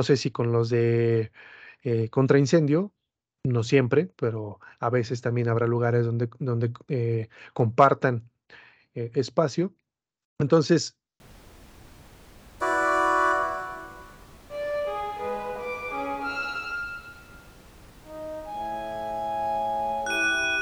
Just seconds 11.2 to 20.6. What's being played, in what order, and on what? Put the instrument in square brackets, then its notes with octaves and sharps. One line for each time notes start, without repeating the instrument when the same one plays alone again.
[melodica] E4 F#4 B4 D5
[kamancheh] D5
G#4
G#3 B4
B4 D6
C#4 G#4
E6 F6
[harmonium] D#4
A2 G#5
[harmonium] E4 G4 [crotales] F#6 D#7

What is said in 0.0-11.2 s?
sé si con los de eh, contraincendio, no siempre, pero a veces también habrá lugares donde, donde eh, compartan eh, espacio. Entonces,